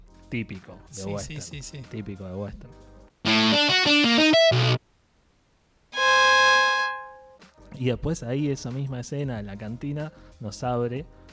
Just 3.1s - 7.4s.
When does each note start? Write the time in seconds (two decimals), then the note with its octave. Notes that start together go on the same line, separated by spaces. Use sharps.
3.25 A2
3.52 D4
3.69 F#4
3.86 D4
4.04 A#3
4.18 D#4
4.33 E5
4.52 B1
5.96 C5 G#5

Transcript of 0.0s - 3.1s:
típico de Sí, western sí, sí, sí. típico de western.